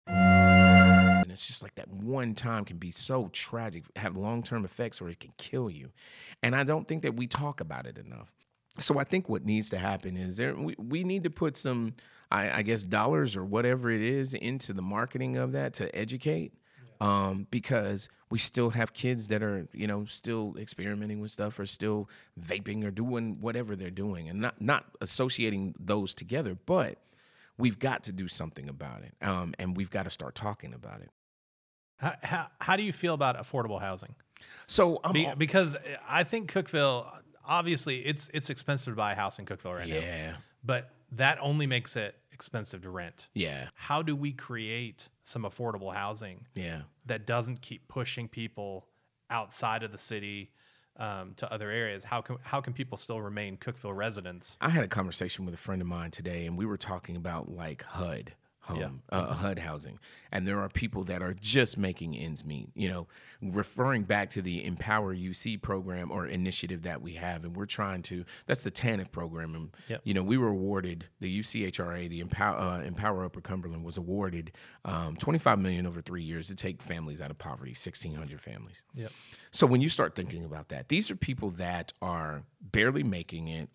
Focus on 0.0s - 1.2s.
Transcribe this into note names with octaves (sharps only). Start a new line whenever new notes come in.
F#2 F5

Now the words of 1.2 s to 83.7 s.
And it's just like that one time can be so tragic, have long term effects, or it can kill you. And I don't think that we talk about it enough. So I think what needs to happen is there we, we need to put some, I, I guess, dollars or whatever it is into the marketing of that to educate. Um, because we still have kids that are, you know, still experimenting with stuff or still vaping or doing whatever they're doing and not not associating those together, but we've got to do something about it. Um, and we've got to start talking about it. How, how, how do you feel about affordable housing? So I'm Be, because I think Cookeville, obviously, it's it's expensive to buy a house in Cookeville right now. yeah, But that only makes it expensive to rent. yeah, How do we create some affordable housing yeah. that doesn't keep pushing people outside of the city um, to other areas? How can how can people still remain Cookeville residents? I had a conversation with a friend of mine today, and we were talking about like HUD. Home, Yeah. uh, HUD housing, and there are people that are just making ends meet. You know, referring back to the Empower UC program or initiative that we have, and we're trying to. That's the TANF program, and Yep. you know, we were awarded the UCHRA, the Empower, uh, Empower Upper Cumberland was awarded um, 25 million over three years to take families out of poverty, 1,600 families. Yep. So when you start thinking about that, these are people that are barely making it